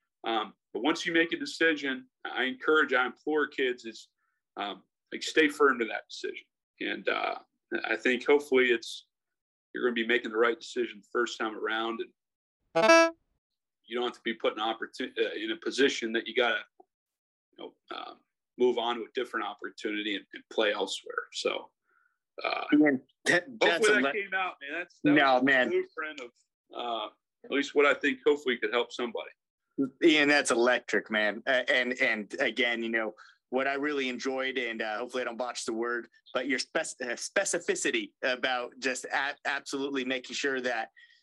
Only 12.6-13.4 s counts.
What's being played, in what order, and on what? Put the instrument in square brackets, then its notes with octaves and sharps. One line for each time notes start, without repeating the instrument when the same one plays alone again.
[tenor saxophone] E3
A3
E4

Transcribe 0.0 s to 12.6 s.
Um, but once you make a decision, I encourage, I implore kids is um, like stay firm to that decision. And uh, I think hopefully it's you're going to be making the right decision the first time around, and